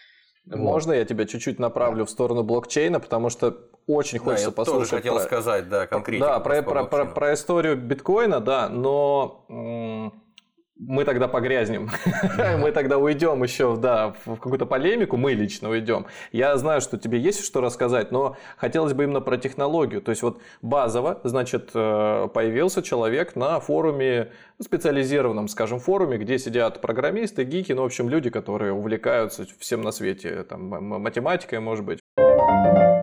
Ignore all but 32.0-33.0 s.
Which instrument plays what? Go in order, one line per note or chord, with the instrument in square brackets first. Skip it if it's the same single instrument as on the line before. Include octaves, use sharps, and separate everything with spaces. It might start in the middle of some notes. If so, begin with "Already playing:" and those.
[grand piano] D2 C5
D5
D2
A#5
G2 F5
F3 D5
F5
D5